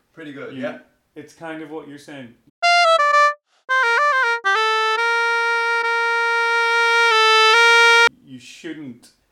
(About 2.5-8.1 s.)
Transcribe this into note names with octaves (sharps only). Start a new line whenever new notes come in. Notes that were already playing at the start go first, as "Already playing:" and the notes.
F5
E5
D5
D5
C5
A#4
D5
C5
A#4
G4
A4
A#4
A#4
A4
A#4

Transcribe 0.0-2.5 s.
Pretty good. You- yeah. It's kind of what you're saying.